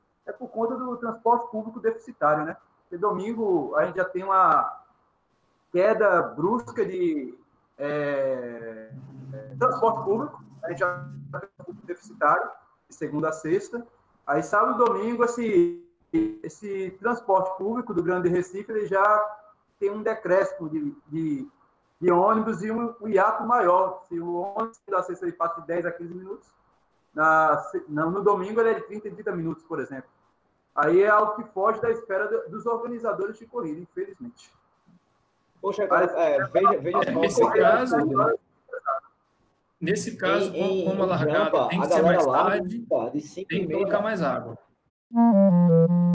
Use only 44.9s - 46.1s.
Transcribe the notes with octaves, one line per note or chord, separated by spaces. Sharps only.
A#3
G3
F3
E3
F3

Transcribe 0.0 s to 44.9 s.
é por conta do transporte público deficitário, né? Porque domingo a gente já tem uma queda brusca de é, transporte público, a gente já tem deficitário, de segunda a sexta. Aí sábado e domingo, esse, esse transporte público do Grande Recife, ele já tem um decréscimo de, de, de ônibus e um, um hiato maior. Se o ônibus da sexta ele passa de 10 a 15 minutos, na, no domingo ele é de 30 30 minutos, por exemplo. Aí é algo que foge da espera dos organizadores de corrida, infelizmente. Poxa, cara, é, veja, veja é, nesse caso, nesse caso, em, como a largada rampa, tem que ser mais tarde, tem que colocar mais água.